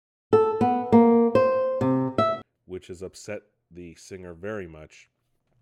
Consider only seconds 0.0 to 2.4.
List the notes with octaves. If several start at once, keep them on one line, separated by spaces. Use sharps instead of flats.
A4
B3
A#3
C5
C3
E5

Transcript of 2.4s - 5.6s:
which has upset the singer very much.